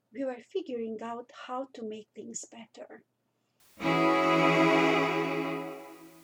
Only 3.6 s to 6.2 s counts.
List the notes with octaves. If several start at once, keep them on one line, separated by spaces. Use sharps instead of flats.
E3 C#4 E4 F#4 G#4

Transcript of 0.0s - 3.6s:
We were figuring out how to make things better.